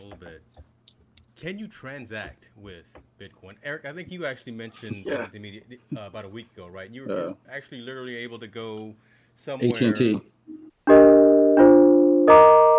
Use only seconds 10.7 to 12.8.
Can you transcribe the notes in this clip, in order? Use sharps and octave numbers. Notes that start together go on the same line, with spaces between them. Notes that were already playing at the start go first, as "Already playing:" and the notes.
D4 G4 A#4 D#5
D4 F4 C5
A#4 D#5 A#5 D6